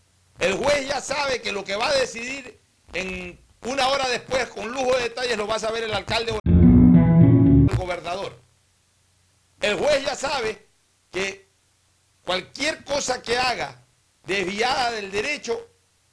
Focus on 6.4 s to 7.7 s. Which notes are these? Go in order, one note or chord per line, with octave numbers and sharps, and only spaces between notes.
D1 A1 F2
A#1 B3
E3
A#2 C#4
D2